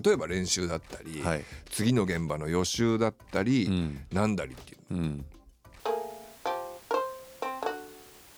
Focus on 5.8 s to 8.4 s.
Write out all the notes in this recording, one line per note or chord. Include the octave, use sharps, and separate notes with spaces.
A3 A#3 G#4
F3 G4
A#4 C5
C4
D3 F#4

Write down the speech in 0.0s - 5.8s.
例えば練習だったり、はい。次の現場の予習だったり、うん。なんだりっていううん。